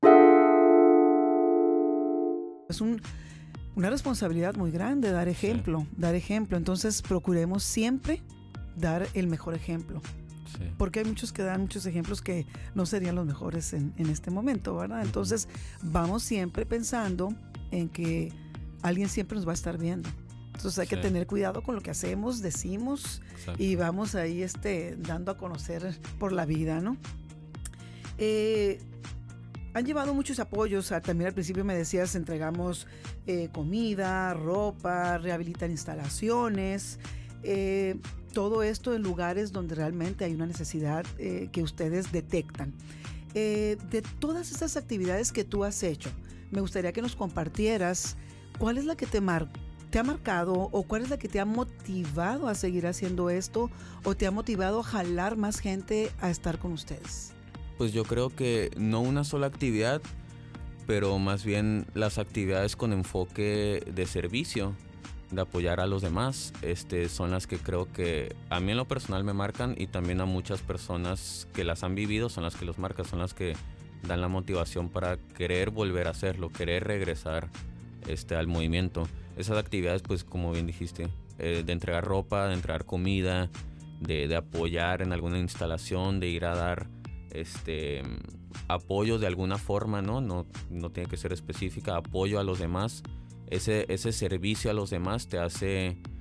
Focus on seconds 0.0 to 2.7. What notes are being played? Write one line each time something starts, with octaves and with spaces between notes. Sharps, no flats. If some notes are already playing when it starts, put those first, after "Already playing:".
D4 F4 G#4 A4 E5 F#5